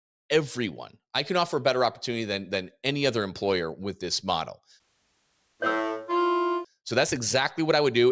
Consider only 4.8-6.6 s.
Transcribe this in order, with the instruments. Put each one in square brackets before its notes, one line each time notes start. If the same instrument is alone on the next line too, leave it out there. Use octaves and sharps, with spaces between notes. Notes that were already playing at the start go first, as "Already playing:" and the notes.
[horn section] A2 [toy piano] C#5 E6
[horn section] E4 F4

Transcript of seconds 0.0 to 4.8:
everyone. I can offer a better opportunity than, than any other employer with this model.